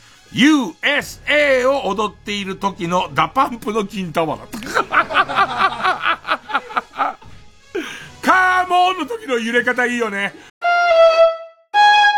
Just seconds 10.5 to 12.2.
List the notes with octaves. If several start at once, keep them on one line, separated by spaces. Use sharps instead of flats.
F5
E5
G#5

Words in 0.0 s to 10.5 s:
USA を踊っている時の DA PUMP の金玉だった。カーモンの時の揺れ方いいよね。